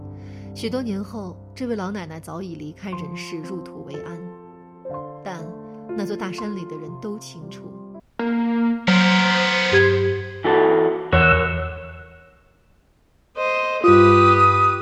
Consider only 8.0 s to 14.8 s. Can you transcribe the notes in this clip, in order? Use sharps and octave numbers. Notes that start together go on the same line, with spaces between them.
A#3
F#3 B3 A#4 C5
G2 G4 G#6
E3 F#4 A4
E2 A#4 C#5 F#5 E6
C5 D#5
G2 F4 G4 B4 D#6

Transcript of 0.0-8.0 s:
许多年后，这位老奶奶早已离开人世，入土为安，但那座大山里的人都清楚，